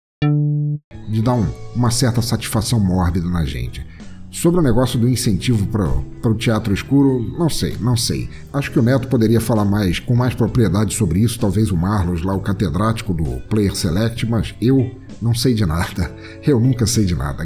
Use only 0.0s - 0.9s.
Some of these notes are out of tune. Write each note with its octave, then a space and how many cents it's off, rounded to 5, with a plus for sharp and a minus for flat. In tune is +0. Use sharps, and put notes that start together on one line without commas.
D3 +10